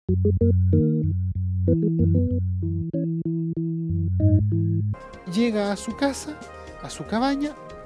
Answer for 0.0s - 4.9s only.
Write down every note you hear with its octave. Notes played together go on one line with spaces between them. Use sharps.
F#2 F#3
G#3
F#2 A#3
D#3 A#3
F#2
F#2
E3 B3
G#3
F#2 A#3
B3
F#2
E3
E3 C#4
E3
E3
F#2
G#2 D#4
E3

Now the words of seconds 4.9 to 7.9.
llega a su casa, a su cabaña,